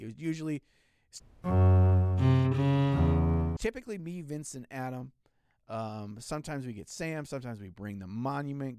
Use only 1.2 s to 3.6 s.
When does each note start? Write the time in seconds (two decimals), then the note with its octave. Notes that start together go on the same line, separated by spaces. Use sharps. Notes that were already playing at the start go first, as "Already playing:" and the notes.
1.44 F#2
2.19 C3
2.56 C#3
2.93 E2